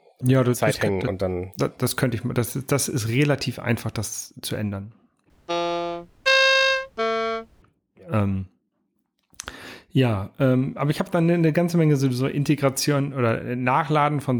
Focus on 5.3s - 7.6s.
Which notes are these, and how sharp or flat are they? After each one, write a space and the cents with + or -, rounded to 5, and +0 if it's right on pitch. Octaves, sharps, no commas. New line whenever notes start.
F3 -30
C5 +35
A3 +40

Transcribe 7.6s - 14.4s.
Ja. Ähm, ja, ähm, aber ich habe dann eine ganze Menge so, so Integration oder Nachladen von